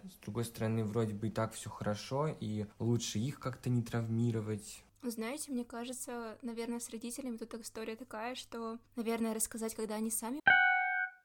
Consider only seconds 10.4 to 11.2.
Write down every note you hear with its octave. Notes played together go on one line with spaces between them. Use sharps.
F#5 G5